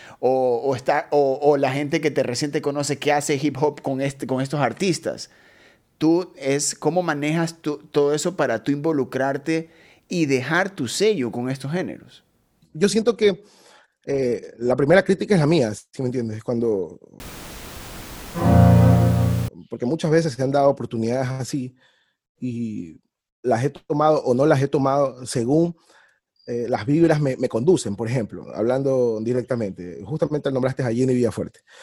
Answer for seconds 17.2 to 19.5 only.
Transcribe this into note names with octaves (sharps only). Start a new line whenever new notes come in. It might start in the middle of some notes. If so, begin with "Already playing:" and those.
F2 A#2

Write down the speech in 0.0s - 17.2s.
O, está, o, la gente que te recién te conoce que hace hip hop con, este, con estos artistas. Tú es, ¿cómo manejas todo eso para tú involucrarte y dejar tu sello con estos géneros? Yo siento que eh, la primera crítica es la mía, si me entiendes, cuando,